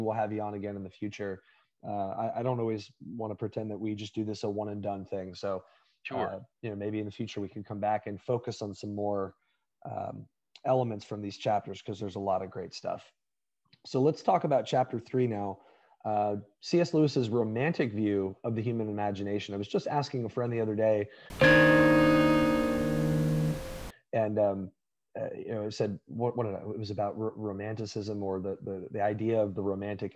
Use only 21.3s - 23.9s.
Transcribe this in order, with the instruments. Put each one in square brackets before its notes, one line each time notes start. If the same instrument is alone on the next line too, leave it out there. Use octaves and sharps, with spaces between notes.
[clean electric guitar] D#2 D#3 D4 [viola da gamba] D#4 [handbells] C5 G#6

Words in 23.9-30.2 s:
and um, uh, you know, it said what, what it was about r- romanticism or the, the the idea of the romantic